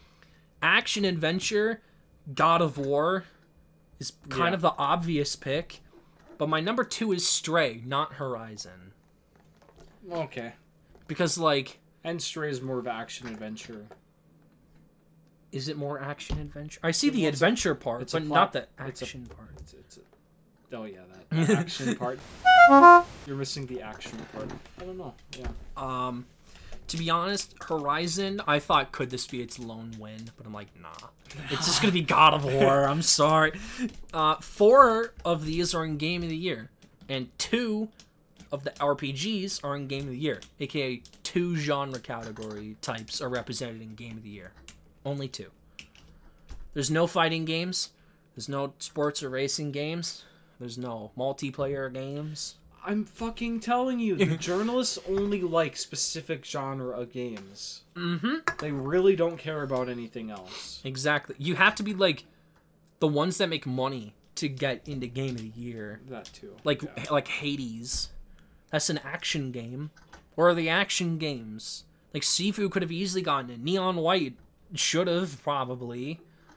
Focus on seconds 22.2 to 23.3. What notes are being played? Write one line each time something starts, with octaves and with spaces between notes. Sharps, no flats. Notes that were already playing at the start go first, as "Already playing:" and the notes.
F#5
F5
C#4
F4